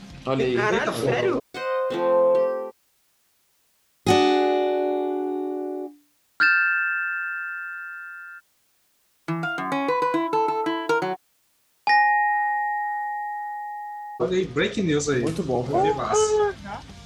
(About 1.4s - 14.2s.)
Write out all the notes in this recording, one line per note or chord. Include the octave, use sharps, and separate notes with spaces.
C5 D#5 F#5
F3 A3 C4
G4
D4 F#4 G#4
F6 G6 A6 E7
E3
F5
F#2
C#4
B4
B4
E4
A4
A4
E4
A#4
F#3
G#5 A#6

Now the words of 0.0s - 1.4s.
Olha aí. Caralho, Eita, sério?